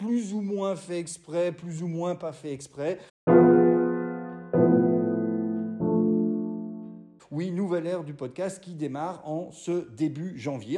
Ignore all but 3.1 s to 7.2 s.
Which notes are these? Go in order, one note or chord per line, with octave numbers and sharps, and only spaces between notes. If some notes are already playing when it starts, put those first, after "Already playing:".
F3 B3 F4 G#4
A2 F3 B3
F3 A3 D4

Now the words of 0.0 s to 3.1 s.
plus ou moins fait exprès, plus ou moins pas fait exprès.